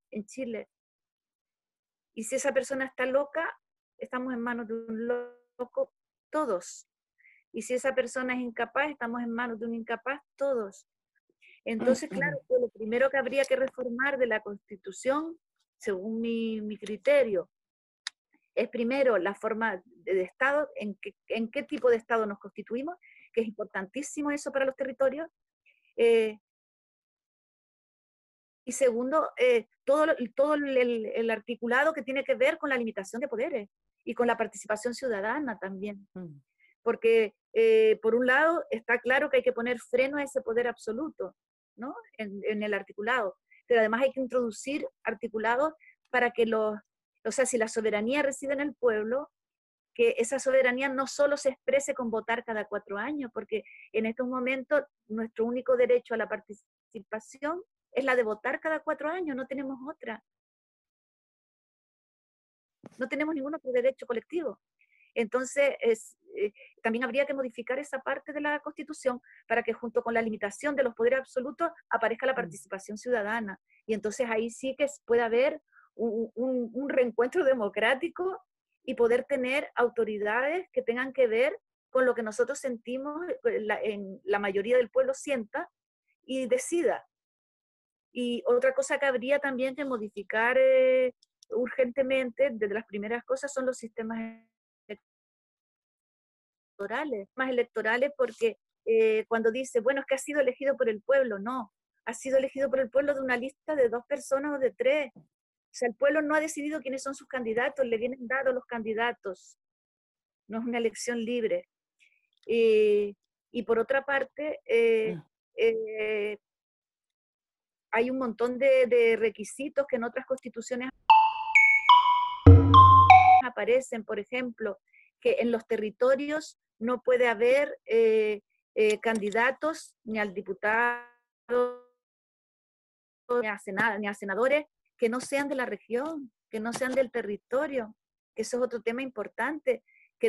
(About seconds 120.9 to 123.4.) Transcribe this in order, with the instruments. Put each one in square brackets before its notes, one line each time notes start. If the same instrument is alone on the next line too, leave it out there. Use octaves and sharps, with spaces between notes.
[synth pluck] A5
C#7
B5
F#2
C6
F#5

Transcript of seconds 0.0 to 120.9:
en Chile. Y si esa persona está loca, estamos en manos de un loco todos. Y si esa persona es incapaz, estamos en manos de un incapaz todos. Entonces, claro, lo primero que habría que reformar de la Constitución, según mi, mi criterio, es primero la forma de Estado, en, que, en qué tipo de Estado nos constituimos, que es importantísimo eso para los territorios. Eh, y segundo, eh, todo, todo el, el, articulado que tiene que ver con la limitación de poderes y con la participación ciudadana también. Mm. Porque, eh, por un lado, está claro que hay que poner freno a ese poder absoluto, ¿no? En, el articulado. Pero además hay que introducir articulados para que los o sea, si la soberanía reside en el pueblo, que esa soberanía no solo se exprese con votar cada cuatro años, porque en estos momentos nuestro único derecho a la participación es la de votar cada cuatro años, no tenemos otra. No tenemos ningún otro derecho colectivo. Entonces, es, eh, también habría que modificar esa parte de la Constitución para que junto con la limitación de los poderes absolutos aparezca la mm. participación ciudadana. Y entonces ahí sí que puede haber un, un reencuentro democrático y poder tener autoridades que tengan que ver con lo que nosotros sentimos, eh, la, en la mayoría del pueblo sienta y decida. Y otra cosa que habría también que modificar eh, urgentemente, desde las primeras cosas, son los sistemas electorales. Más electorales porque eh, cuando dice, bueno, es que ha sido elegido por el pueblo, no, ha sido elegido por el pueblo de una lista de dos personas o de tres. O sea, el pueblo no ha decidido quiénes son sus candidatos, le vienen dados los candidatos. No es una elección libre. Eh, y por otra parte, eh, mm. eh, hay un montón de, requisitos que en otras constituciones